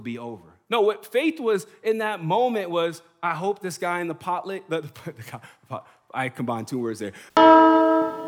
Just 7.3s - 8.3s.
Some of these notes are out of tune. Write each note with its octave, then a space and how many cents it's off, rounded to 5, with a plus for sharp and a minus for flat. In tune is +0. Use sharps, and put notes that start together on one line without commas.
E4 -45 A4 +0